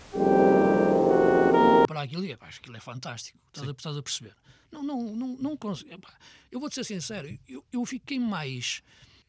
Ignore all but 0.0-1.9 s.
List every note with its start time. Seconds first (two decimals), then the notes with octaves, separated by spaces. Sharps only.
0.13 F#1 F2 C3 D#3 G3 G4
1.07 F#4
1.52 A#3 A#4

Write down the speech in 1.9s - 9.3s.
para aquilo e acho que aquilo é fantástico, estás a, estás a, perceber? Não, não, não, não consigo. Eu vou-te ser sincero, eu, eu fiquei mais.